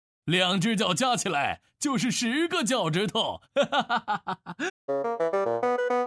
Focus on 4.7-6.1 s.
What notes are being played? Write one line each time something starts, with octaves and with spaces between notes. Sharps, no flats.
C#3
A#3
E3
G3
A#2
B3
B4
B3